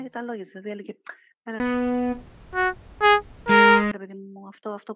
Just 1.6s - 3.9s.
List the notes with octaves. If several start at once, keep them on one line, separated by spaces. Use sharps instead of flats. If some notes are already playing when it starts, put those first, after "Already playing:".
Already playing: B3
F#4
G#4
G#3 A#4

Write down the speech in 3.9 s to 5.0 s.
ρε παιδί μου, αυτό, αυτό